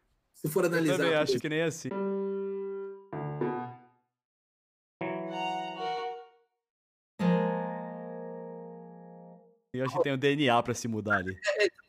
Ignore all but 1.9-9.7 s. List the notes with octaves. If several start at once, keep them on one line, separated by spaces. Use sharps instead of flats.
G3
D2
B2
E3 F#3
F#5 A#5
F#4 A#4
F3 G#3 A#3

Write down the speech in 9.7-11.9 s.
Eu acho que tem o um DNA pra se mudar ali. É, é,